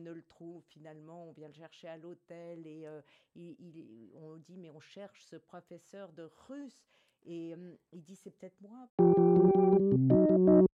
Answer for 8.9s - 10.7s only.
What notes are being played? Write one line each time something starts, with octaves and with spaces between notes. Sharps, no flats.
F3 G4
F3
F#3
F#3
G3
C3
F#3 D#4
F#3
D#4